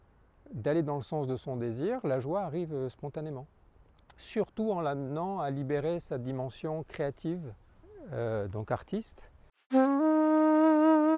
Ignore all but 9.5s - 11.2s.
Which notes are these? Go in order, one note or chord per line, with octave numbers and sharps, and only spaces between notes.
C4
C#4
D#4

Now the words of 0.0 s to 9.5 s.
d'aller dans le sens de son désir, la joie arrive euh, spontanément. Surtout en l'amenant à libérer sa dimension créative, euh, donc artiste,